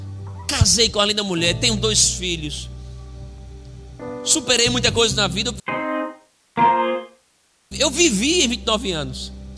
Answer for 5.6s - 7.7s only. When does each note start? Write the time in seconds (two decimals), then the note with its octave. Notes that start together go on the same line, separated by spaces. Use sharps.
5.68 C4 D#4 G#4 C5
6.57 A#3 F4 G#4 C5 A#5